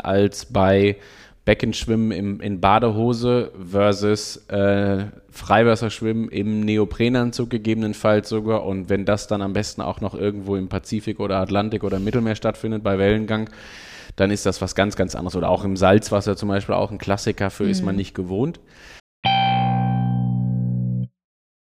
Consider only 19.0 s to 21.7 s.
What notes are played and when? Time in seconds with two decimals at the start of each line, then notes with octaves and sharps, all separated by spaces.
19.25 B1 G5